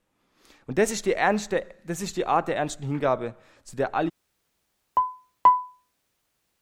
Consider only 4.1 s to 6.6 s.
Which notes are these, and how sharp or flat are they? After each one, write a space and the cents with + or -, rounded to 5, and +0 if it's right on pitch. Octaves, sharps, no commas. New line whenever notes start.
B5 +35
B5 +20